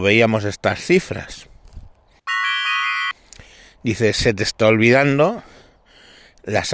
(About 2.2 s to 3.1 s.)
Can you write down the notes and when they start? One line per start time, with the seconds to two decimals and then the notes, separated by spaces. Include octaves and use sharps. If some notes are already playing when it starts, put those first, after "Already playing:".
2.27 C#6 E6 F#6 A#6 B6 F7
2.43 D6 G#6 D7 G7
2.65 C#6 D#6 A#6 B6 D#7
2.83 C7 D#7
2.96 B6 G7